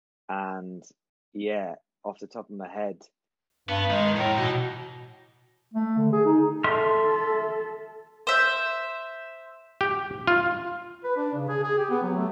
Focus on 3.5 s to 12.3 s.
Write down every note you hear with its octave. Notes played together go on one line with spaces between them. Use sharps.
G2 B3
D#3 G#3
F2 A2 A#4
B2 E3 D#4
A3
D3
G#4
D#4
A4 E5 C6 F6
C5 E5
G4
F4
B4
D4
C#3
G#4
G#4
G4
B3
F#3
A3